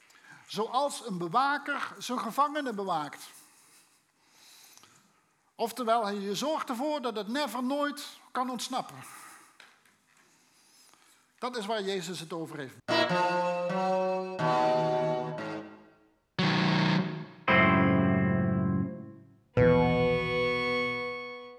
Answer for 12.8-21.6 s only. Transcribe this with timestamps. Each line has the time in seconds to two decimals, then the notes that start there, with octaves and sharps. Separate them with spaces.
12.88 A#2 A#3 E4
13.09 F3
13.69 F#3
14.39 D#2 B2
15.38 G#2
16.39 D#3 F#3
17.48 C#2 F#2 A2 C4 E4 C5
19.57 A#1 D#2 B2 E3 B3 B4 C#6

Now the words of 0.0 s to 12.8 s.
zoals een bewaker zijn gevangene bewaakt. Oftewel, je zorgt ervoor dat het never nooit kan ontsnappen. Dat is waar Jezus het over heeft.